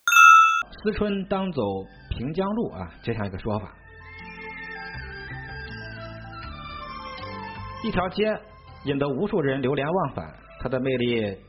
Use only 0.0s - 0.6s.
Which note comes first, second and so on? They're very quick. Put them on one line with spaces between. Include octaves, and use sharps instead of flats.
F6 E7 E6